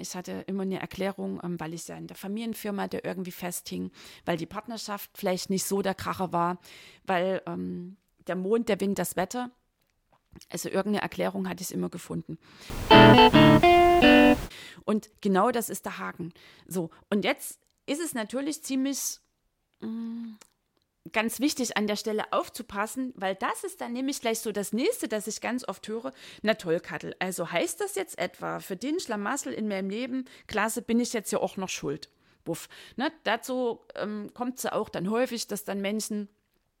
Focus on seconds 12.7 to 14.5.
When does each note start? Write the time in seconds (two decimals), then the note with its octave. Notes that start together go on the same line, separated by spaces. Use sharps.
12.91 B2 G#3 D4 E4 A4
13.14 B3 A4
13.34 A2 D3 D#4
13.63 F4
14.02 B3 D4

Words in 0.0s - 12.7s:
Ich hatte immer eine Erklärung, ähm, weil ich ja in der Familienfirma der irgendwie festhing, weil die Partnerschaft vielleicht nicht so der Kracher war, weil ähm, der Mond, der Wind, das Wetter. Also irgendeine Erklärung hatte ich immer gefunden.